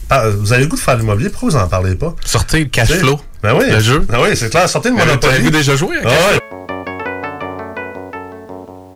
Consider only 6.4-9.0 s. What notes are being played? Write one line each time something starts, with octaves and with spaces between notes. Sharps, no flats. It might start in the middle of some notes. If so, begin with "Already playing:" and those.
Already playing: A3 C#5
F#2
F#2 D5
F#2 C#5
A4
F#2 B4
D3 A4
F#2 D5
A3
F#2 B4
F#2
F#2 A4
A3
F#2
F#2